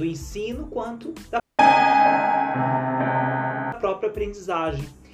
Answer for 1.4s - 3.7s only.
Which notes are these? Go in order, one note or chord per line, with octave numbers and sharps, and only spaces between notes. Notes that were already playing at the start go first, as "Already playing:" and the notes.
C#2 G#5
C#2
C3
C#2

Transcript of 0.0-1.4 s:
ensino quanto da